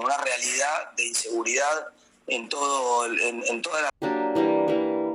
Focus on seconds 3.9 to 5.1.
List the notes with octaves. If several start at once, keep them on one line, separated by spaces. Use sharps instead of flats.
F#3 A#3 D4 G4
E3 G3 A#3
E3 G3 A#3